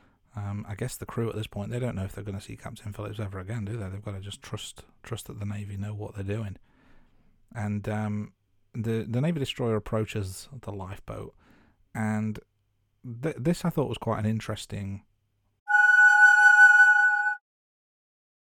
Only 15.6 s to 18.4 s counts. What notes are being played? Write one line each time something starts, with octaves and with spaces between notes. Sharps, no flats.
G#5 F#6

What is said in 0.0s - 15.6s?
Um, I guess the crew at this point they don't know if they're going to see Captain Phillips ever again, do they? They've got to just trust trust that the Navy know what they're doing. And um, the the Navy destroyer approaches the lifeboat, and th- this I thought was quite an interesting,